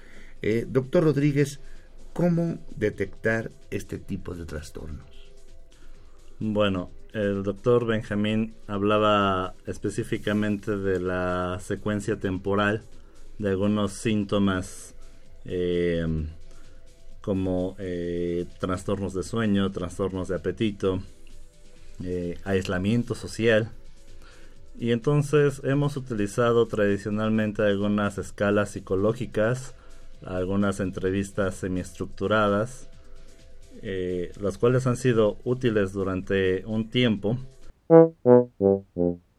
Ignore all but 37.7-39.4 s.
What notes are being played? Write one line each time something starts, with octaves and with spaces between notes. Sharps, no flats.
E3
B2
G2
F2